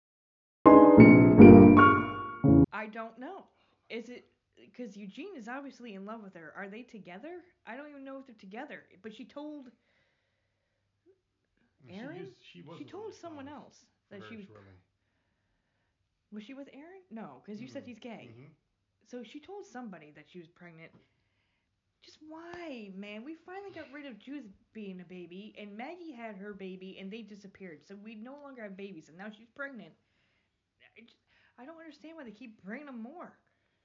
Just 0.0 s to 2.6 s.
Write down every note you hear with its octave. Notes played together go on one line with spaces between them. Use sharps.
D4 D#4 G#4 B4 G#5 C6
A#1 C3 C#7
G1 G2 A#2 A#3 G4 D7
C#6 F6
E2 C#3